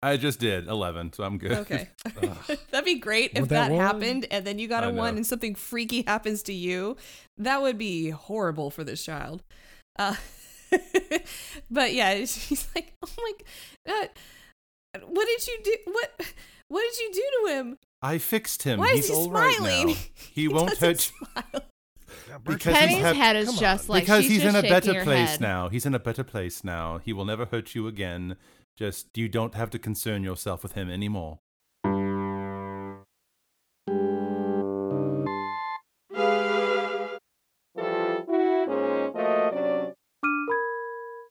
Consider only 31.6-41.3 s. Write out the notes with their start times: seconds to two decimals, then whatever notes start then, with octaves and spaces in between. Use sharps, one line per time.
31.84 G2
33.88 G2 G3 G#3 G4
34.91 C#3 D#4
35.26 A5 C6
36.15 G#3 G4 G#4 B4 F5
37.77 E3 F3 G3 E4 F4 A4
38.29 E4 F#4
38.67 A#2 G#3 C#4 D#4 G#4 C5
39.14 F3 A3 A#3 F#4 D#5
39.52 C3 F#3 C#4 D4 D5
40.23 D4 D6 F6 D#7
40.48 A#4 B5 G#6